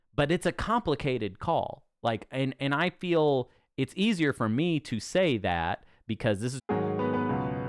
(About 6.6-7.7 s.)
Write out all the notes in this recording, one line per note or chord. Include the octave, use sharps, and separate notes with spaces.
G#2 D#3 F#3 G#3 G#4
B3 B4
B3 B4
C#2 B2 F#3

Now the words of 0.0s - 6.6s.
but it's a complicated call. Like and and I feel it's easier for me to say that because this is